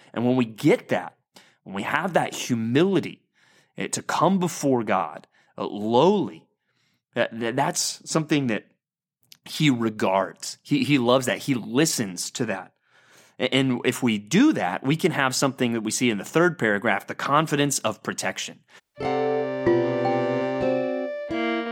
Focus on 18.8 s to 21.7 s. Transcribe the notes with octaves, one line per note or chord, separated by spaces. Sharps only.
C3 A4 D5 F5 F#5
B2 B3 F4
G5
C4 F#4
A#3 E4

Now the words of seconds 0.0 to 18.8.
And when we get that, when we have that humility to come before God, uh, lowly, that, that, that's something that he regards. He, he loves that. He listens to that. And if we do that, we can have something that we see in the third paragraph, the confidence of protection.